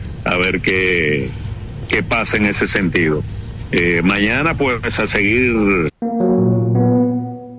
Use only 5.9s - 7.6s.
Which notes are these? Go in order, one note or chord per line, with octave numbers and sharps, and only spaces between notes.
A#3
F#3
A#2
A#2
B3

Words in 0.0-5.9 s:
a ver qué, qué pasa en ese sentido. Eh, mañana pues a seguir